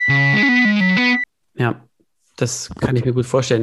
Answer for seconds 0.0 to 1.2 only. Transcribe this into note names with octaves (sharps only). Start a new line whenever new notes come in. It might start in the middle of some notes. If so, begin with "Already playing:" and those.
Already playing: B6
C#3
G#3
C#4
B3
G#3
F#3 B6
B3